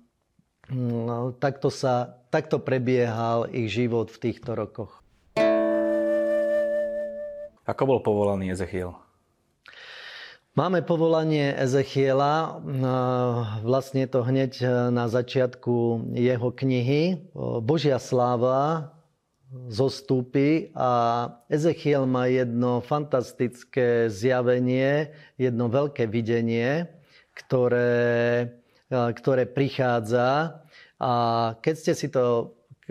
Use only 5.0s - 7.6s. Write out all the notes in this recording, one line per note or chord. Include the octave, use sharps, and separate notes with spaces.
A3 E4 D5